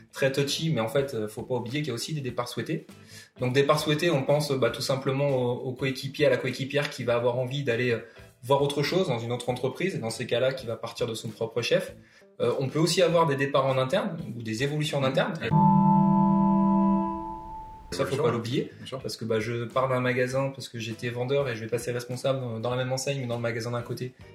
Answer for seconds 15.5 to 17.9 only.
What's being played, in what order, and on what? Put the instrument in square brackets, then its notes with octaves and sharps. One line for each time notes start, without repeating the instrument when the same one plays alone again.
[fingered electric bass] D#3 E3 [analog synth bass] G3 [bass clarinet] E4 [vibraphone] A5